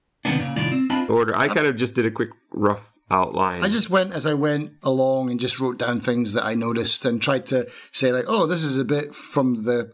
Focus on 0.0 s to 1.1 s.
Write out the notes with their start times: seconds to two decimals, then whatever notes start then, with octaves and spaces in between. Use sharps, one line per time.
0.25 C3 D#3 F3 A#3 B3 D4
0.39 A#2 C#3
0.56 C2 A2 D#3 D4 F4 D5
0.72 C4
0.90 C4 D4 F4 D#5 A5 B5